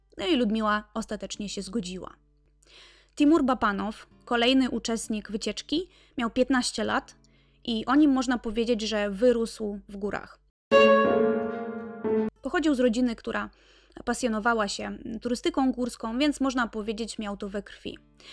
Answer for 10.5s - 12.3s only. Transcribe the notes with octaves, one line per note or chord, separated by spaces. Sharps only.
A3 C#5
G#3 A#3
A3